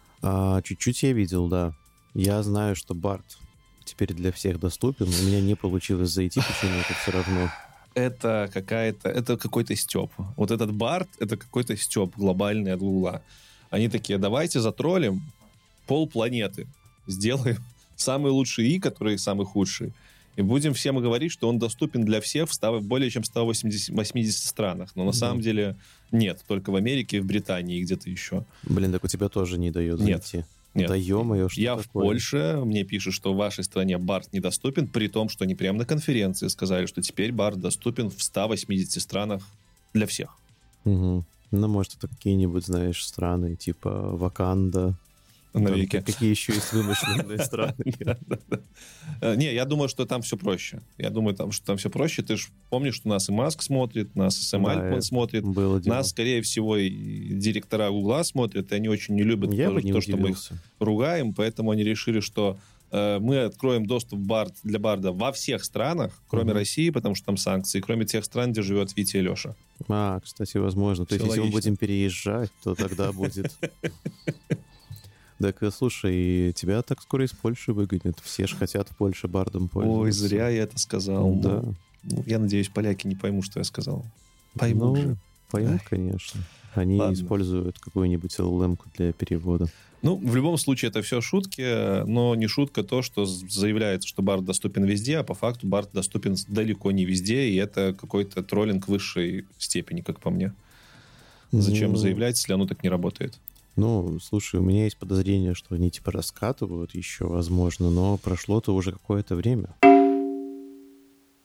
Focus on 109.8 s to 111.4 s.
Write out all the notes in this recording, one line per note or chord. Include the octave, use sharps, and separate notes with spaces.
C#4 G4 F5